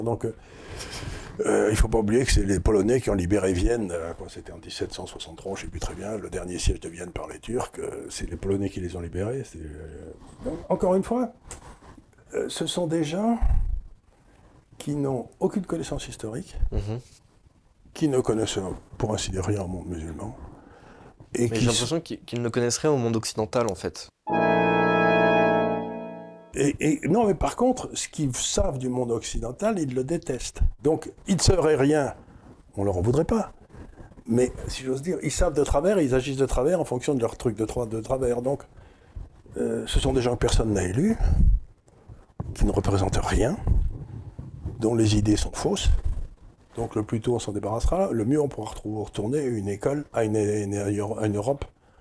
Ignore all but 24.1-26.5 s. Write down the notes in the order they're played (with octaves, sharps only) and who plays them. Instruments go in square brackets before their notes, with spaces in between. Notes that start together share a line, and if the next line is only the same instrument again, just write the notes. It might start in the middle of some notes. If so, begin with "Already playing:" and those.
[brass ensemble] A#1 A3 D#4 E4 G#5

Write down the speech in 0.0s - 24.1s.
Donc, euh, euh, il faut pas oublier que c'est les Polonais qui ont libéré Vienne. euh, C'était en 1763, je sais plus très bien, le dernier siège de Vienne par les Turcs. euh, c'est les Polonais qui les ont libérés. donc, encore une fois, ce sont des gens qui n'ont aucune connaissance historique, Mhm. Qui ne connaissent, pour ainsi dire, rien au monde musulman. Et Mais j'ai l'impression qu'ils ne connaissent rien au monde occidental, en fait.